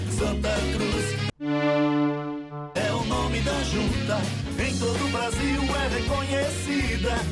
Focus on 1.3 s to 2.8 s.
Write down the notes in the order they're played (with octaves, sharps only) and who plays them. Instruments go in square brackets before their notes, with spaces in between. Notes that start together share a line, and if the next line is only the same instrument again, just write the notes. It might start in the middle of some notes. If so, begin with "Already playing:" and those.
[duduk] D3 [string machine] D4
[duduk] D3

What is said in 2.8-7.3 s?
é o nome da junta. Em todo o Brasil é reconhecida,